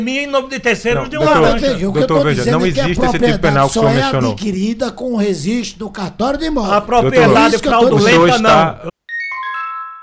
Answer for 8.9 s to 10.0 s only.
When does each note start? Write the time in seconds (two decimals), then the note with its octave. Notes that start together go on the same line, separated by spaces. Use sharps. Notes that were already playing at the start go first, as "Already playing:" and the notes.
9.09 A#6
9.20 C#7
9.32 C6
9.43 G#6
9.54 E6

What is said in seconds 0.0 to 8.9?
minha em nome de terceiros Não, de uma doutor. O que Doutor, veja, dizendo não é que a existe esse tipo propriedade penal que o senhor é mencionou. adquirida com o registro do cartório de imóvel. A propriedade O senhor fraudulenta está- não.